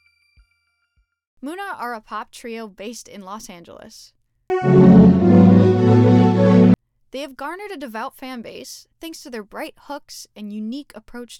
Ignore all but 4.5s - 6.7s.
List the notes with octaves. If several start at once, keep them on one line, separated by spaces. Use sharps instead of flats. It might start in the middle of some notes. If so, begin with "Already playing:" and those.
Already playing: F#4
F2 C#3 F#3 A3
G#2 F#3 B3 F4
F#4
A2 F#3 B3 F#4 A4
F#4 A4
A2 F#3 B3 A4 C#5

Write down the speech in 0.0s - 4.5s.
Muna are a pop trio based in Los Angeles.